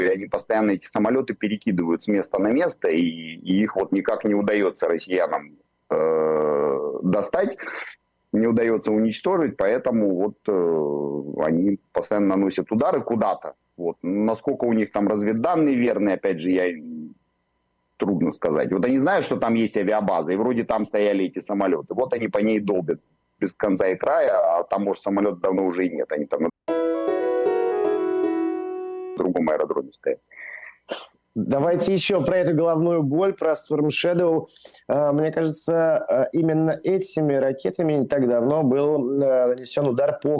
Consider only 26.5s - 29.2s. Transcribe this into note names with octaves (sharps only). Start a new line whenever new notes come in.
E4 B4
C#5
F#4
B4
F#4 A#4
G#4
E4
F#4
E4 F#4